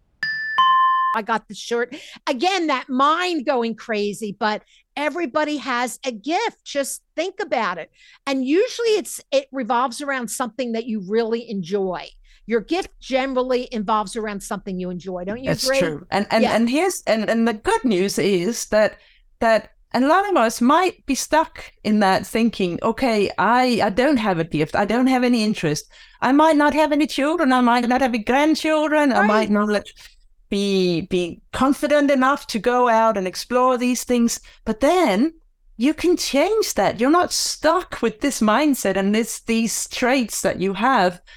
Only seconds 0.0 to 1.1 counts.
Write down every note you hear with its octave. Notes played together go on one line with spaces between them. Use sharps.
A6
C6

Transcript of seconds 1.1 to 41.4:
I got the shirt. Again, that mind going crazy, but everybody has a gift. Just think about it. And usually it's it revolves around something that you really enjoy. Your gift generally involves around something you enjoy, don't you? That's agree? true. And and, yeah. and here's and, and the good news is that that and a lot of us might be stuck in that thinking, okay, I, I don't have a gift. I don't have any interest. I might not have any children. I might not have any grandchildren. Right. I might not be, be confident enough to go out and explore these things. But then you can change that. You're not stuck with this mindset and this, these traits that you have.